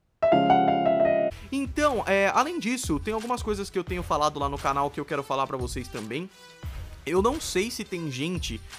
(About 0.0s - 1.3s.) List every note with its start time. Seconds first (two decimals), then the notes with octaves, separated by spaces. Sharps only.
0.22 E5
0.31 C#3 F3 G#3 C#4 F5
0.50 F#5
0.68 F5
0.86 E5
1.00 E5
1.05 D#5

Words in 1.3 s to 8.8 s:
Então, é, além disso, tem algumas coisas que eu tenho falado lá no canal que eu quero falar para vocês também. Eu não sei se tem gente